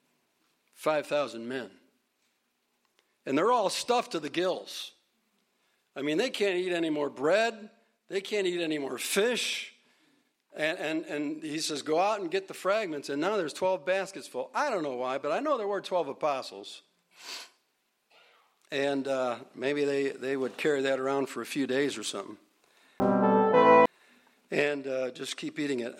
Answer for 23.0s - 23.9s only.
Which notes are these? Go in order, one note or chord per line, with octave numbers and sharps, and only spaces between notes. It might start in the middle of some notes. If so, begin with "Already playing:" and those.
Already playing: B2 G3 C4
A4
A2 E3 A3 C4 B4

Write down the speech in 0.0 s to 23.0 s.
5,000 men. And they're all stuffed to the gills. I mean, they can't eat any more bread, they can't eat any more fish. And, and, and he says, Go out and get the fragments. And now there's 12 baskets full. I don't know why, but I know there were 12 apostles. And uh, maybe they, they would carry that around for a few days or something.